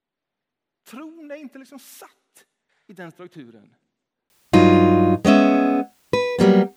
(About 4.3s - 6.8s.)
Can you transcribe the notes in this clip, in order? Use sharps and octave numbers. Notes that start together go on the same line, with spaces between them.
G2 F#3 D#4 F4
G#3 B3 C#4 E5
B4
F#3 G3 A#3 B3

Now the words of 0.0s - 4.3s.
Tron är inte liksom satt i den strukturen,